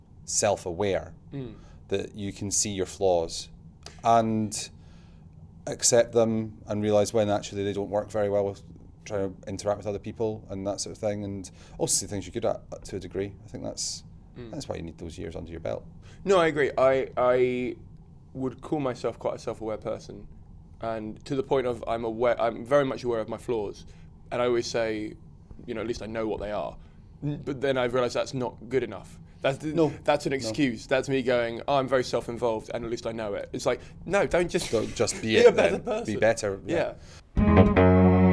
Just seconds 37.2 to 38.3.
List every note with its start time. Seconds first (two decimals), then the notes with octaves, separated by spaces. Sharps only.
37.37 F#2 G#3
37.47 E2
37.56 F#2
37.66 E2
37.76 F#2 F#3